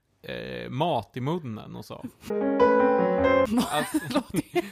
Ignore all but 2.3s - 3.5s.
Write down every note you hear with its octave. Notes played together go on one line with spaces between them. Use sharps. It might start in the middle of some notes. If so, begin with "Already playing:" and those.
Already playing: G#3 A#4
C#4
A3 B4
C4
F#3
F#2
C5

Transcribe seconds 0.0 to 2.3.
eh, mat i munnen och så.